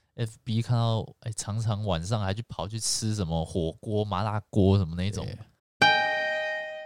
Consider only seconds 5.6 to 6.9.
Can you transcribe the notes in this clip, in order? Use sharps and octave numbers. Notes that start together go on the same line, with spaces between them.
D#5 G5 G#5